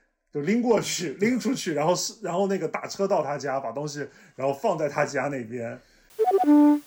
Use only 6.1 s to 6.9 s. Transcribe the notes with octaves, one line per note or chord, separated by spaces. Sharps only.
A4
F#5
G4
F#5
D4